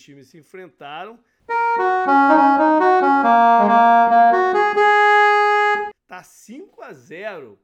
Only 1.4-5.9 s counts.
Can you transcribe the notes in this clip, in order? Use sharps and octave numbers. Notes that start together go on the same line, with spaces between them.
A#4
F#4
C#4
D#4
C#4
D#4
F#4
C#4
A#3
G#3
A#3
A#3
F#4
G#4
G#4